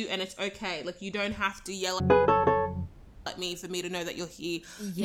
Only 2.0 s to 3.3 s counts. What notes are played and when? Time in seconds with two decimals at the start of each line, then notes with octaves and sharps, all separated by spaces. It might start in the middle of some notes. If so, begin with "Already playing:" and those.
Already playing: F2 C#3 F#3
2.10 G#4 B4
2.28 A4 C#5
2.47 A4 C#5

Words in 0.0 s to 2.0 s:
you, and it's okay. Like you don't have to yell